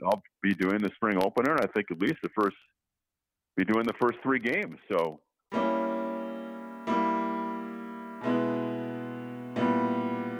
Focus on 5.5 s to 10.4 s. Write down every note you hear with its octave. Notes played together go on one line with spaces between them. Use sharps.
G3 A#3 C#4 E4
G3 A#3 E4
B2 G#3 B3 E4
A#2 G3 B3 E4